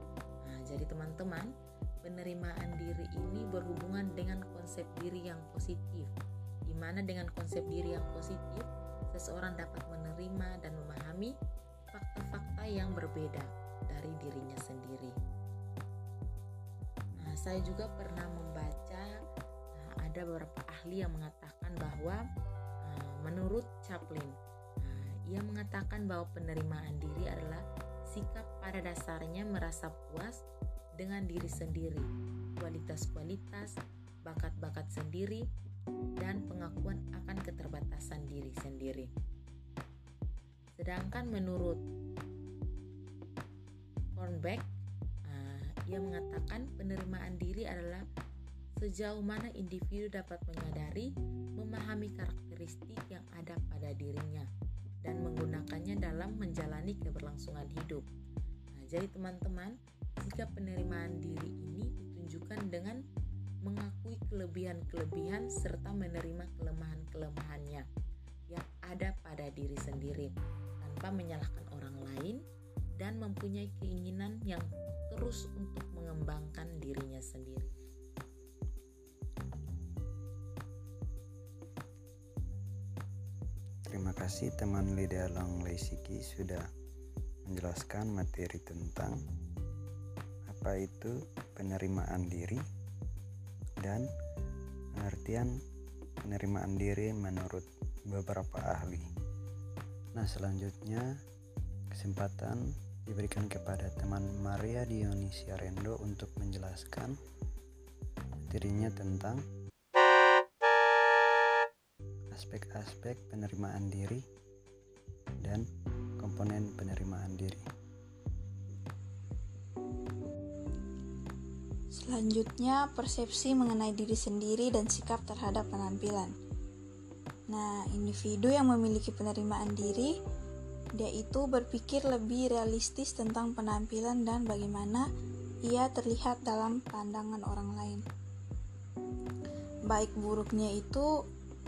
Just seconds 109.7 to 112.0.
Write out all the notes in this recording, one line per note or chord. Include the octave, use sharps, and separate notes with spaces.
F#4 C5 D5 G5 A#5 B5
A#4 D5 G#5 A5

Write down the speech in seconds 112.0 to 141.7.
aspek-aspek penerimaan diri dan komponen penerimaan diri. Selanjutnya, persepsi mengenai diri sendiri dan sikap terhadap penampilan. Nah, individu yang memiliki penerimaan diri, dia itu berpikir lebih realistis tentang penampilan dan bagaimana ia terlihat dalam pandangan orang lain. Baik buruknya itu,